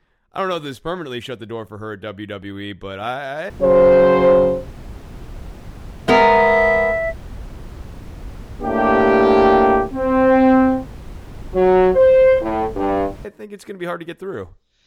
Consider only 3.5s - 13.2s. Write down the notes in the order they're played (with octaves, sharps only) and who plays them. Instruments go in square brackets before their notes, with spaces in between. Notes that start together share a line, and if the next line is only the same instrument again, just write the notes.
[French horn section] C#3 F#3 C5
[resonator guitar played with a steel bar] G#3 B3 A#4 [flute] E5
[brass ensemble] A2 A#3 D4 G4
C4
[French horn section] F#3
C5
A2
G2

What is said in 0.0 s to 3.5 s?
I don't know if this permanently shut the door for her at WWE, but I,